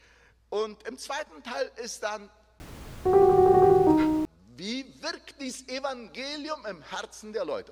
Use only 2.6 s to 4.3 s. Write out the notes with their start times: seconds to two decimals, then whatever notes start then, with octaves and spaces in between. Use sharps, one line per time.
3.05 F#4
3.13 G4
3.22 F#4
3.29 G4
3.37 F#4
3.46 G4
3.54 F#4
3.62 G4
3.70 F#4
3.87 D#4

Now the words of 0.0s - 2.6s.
Und im zweiten Teil ist dann